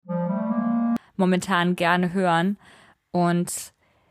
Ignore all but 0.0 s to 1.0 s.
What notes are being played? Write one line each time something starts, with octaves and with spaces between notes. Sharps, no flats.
F3 G3
G3 A3
G#3 A#3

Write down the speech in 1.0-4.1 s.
momentan gerne hören. Und